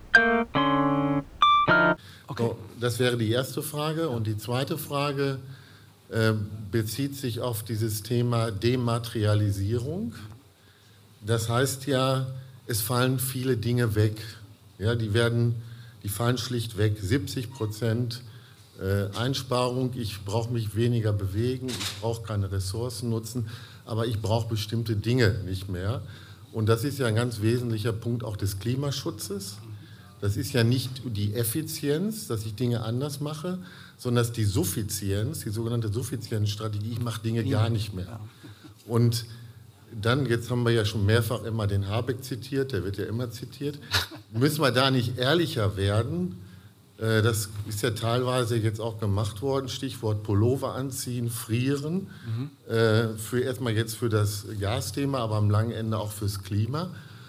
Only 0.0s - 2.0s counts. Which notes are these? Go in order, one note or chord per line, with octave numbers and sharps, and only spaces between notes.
A3 A#3 A#4 F5 G6
D3 C#4 C6
D6
D3 F3 D#4 E4 F6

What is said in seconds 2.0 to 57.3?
Okay. So, das wäre die erste Frage. Und die zweite Frage äh, bezieht sich auf dieses Thema Dematerialisierung. Das heißt ja, es fallen viele Dinge weg. Ja, die werden, die fallen schlicht weg. 70 Prozent äh, Einsparung, ich brauche mich weniger bewegen, ich brauche keine Ressourcen nutzen, aber ich brauche bestimmte Dinge nicht mehr. Und das ist ja ein ganz wesentlicher Punkt auch des Klimaschutzes. Das ist ja nicht die Effizienz, dass ich Dinge anders mache, sondern dass die Suffizienz, die sogenannte Suffizienzstrategie, ich mache Dinge gar nicht mehr. Und dann, jetzt haben wir ja schon mehrfach immer den Habeck zitiert, der wird ja immer zitiert, müssen wir da nicht ehrlicher werden? Äh, das ist ja teilweise jetzt auch gemacht worden. Stichwort Pullover anziehen, frieren. Mhm. Für erstmal jetzt für das Gasthema, aber am langen Ende auch fürs Klima.